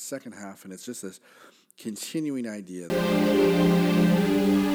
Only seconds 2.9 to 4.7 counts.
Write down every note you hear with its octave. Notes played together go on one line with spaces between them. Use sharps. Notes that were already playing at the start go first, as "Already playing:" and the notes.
Already playing: F3 G#3 D4 G4 C5
G3 D4 G#4